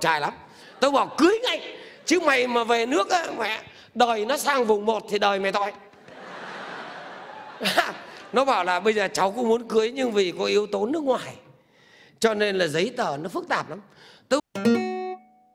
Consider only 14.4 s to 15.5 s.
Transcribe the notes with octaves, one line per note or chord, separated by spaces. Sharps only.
G3
A#3
F#4